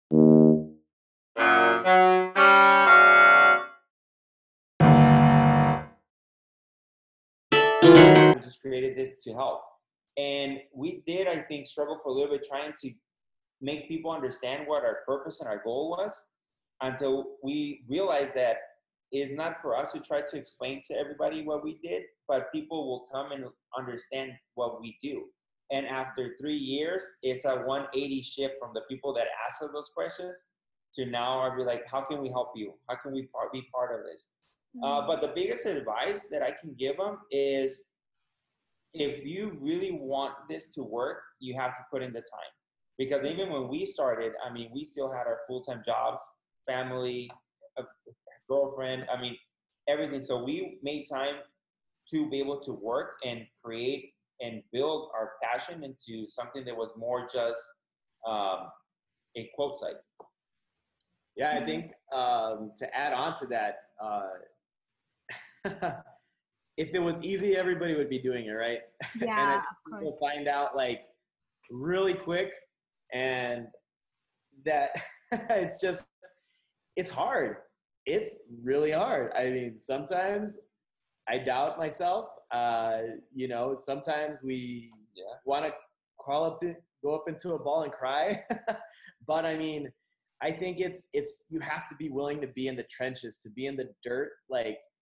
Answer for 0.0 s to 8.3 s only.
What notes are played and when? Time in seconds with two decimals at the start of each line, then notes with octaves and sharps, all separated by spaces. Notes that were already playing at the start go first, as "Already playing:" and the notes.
0.12 D#2
1.37 F#2 A#2
1.84 F#3
2.36 G3 C#4
2.86 E2 F#3 C#4 F#4 D5 F5
4.80 G1 D#2
7.52 A4 D5 E5
7.82 E3 F4
7.95 D#3 F#3 B4 C#5
8.15 F#3 G5 C6